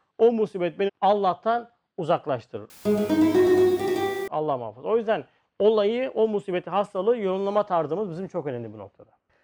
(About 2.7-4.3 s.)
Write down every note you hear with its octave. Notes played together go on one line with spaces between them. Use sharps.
G#3
A3
D#4
E4
F#4
F#4
F#4
G4
F#4
G4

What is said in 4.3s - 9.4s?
Allah muhafaza. O yüzden olayı, o musibeti, hastalığı yorumlama tarzımız bizim çok önemli bu noktada.